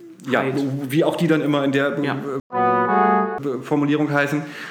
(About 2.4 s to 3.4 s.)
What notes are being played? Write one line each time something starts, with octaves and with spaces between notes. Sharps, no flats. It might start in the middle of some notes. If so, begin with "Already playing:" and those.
A#2 F#3 B3
G3 A3 F#4 G#4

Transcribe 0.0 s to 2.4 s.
Ja, wie auch die dann immer in der ja.